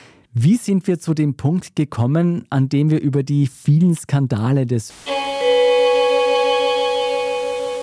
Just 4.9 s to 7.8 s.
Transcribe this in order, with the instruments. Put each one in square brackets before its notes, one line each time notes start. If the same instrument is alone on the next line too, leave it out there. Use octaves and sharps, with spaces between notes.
[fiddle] C#4
[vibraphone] B4